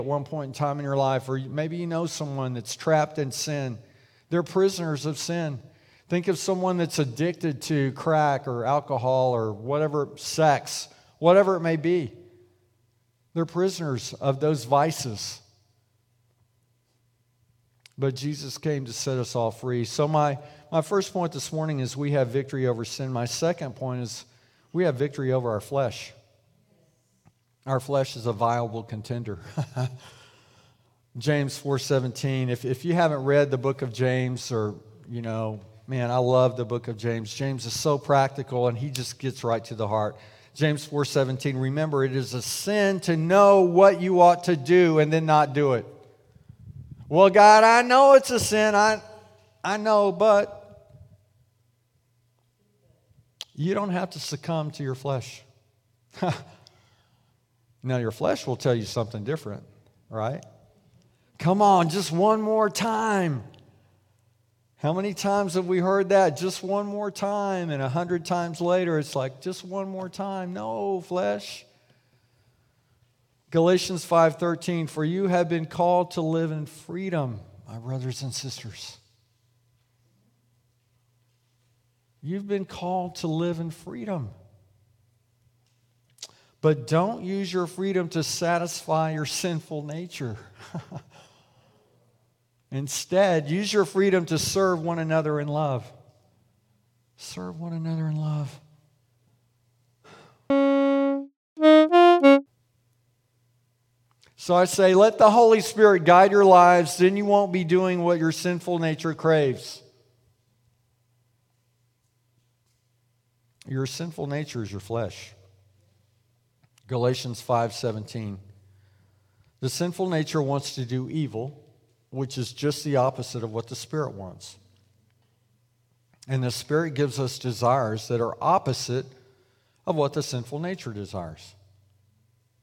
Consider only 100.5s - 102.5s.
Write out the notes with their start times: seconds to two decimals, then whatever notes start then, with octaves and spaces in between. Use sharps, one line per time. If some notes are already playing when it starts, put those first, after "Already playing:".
Already playing: C#4
101.60 D#4
101.92 F4
102.23 C#4